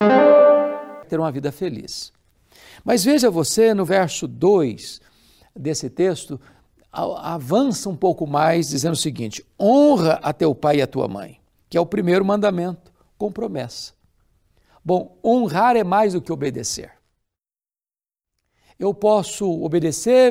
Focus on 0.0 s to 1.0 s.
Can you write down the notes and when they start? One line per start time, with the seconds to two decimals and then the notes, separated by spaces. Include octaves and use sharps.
0.01 G#3
0.09 C4
0.18 D4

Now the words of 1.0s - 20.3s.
ter uma vida feliz. Mas veja você no verso 2 desse texto, avança um pouco mais, dizendo o seguinte: honra a teu pai e a tua mãe, que é o primeiro mandamento, com promessa. Bom, honrar é mais do que obedecer. Eu posso obedecer